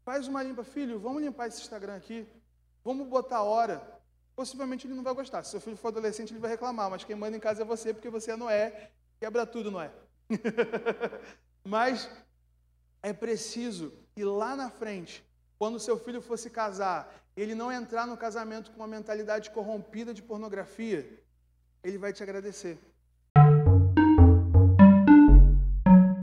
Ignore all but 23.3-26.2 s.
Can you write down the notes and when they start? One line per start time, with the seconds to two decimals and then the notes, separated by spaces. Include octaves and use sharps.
23.36 D3
23.66 F#2
23.97 D#4
24.18 F2
24.54 F#2
24.79 G3
25.07 D4
25.28 F#1
25.86 F#3